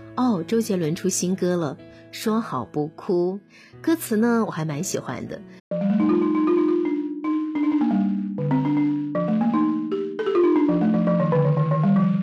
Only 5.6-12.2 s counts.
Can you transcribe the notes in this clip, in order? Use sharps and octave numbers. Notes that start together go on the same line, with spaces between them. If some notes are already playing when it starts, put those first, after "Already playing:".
F3
G3
A3
D#4
F4
D#4
D#4
F4
D#4
F4
D4
D#4
D4
D#4
D4
A#3
G3
D3
C4
D4
D4
F3
A3
A#3
D#4
G4
A4
G4
F4
D#4
D4
F3
A3
F3
F3
D#3
D3
D#3
D#3
D#3
G3
F3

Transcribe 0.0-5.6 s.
哦，周杰伦出新歌了，说好不哭。歌词呢，我还蛮喜欢的。